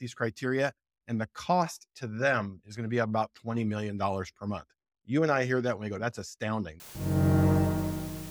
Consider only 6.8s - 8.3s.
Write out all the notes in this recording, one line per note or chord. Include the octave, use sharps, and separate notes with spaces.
F#1 D#3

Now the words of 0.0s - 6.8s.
these criteria, and the cost to them is going to be about $20 million per month. You and I hear that when we go, that's astounding.